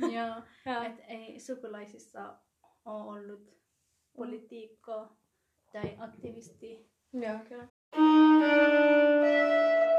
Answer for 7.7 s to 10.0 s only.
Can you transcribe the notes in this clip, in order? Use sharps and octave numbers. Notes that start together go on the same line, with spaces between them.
D#4
D4
E5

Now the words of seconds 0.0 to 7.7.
Joo, Joo. että ei sukulaisissa ole ollut politiikko tai aktivisti, Joo, kyllä.